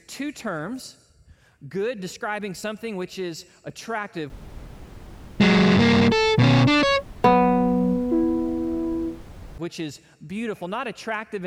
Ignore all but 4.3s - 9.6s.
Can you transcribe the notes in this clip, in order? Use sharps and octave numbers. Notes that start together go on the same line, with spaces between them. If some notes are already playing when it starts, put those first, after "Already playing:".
F#3 G#3
G2 A#3
A4
B2 C#4
D4
C#5
F#3 B3
E4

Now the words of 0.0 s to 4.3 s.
two terms. Good, describing something which is attractive,